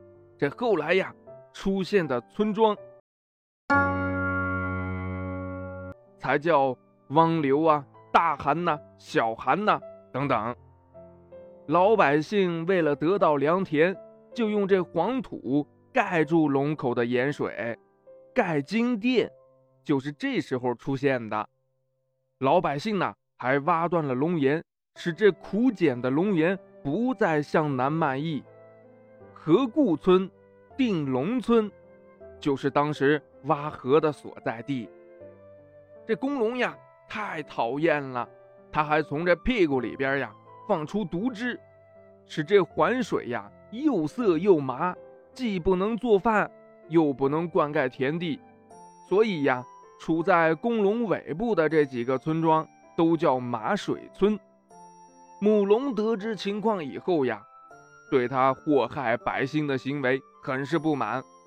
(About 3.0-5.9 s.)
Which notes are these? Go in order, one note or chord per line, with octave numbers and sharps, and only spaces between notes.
F#2 C#4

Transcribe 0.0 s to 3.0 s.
这后来呀出现的村庄，